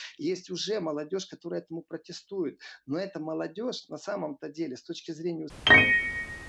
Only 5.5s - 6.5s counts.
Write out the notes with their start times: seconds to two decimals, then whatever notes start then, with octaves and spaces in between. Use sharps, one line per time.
5.67 G7
5.70 A#6
5.74 C#7
5.78 D#7